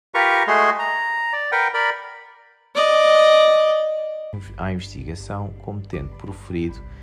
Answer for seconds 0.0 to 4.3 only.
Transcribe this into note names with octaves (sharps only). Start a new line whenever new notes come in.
F4 G4 A#4 B4 A#5 C#6
G#3 A3 F#4 G#4 C6
A#5
D5
A#4 B4 F#5 G5
A#4 D5 B5
D5 D#5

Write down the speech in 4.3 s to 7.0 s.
à investigação como tendo proferido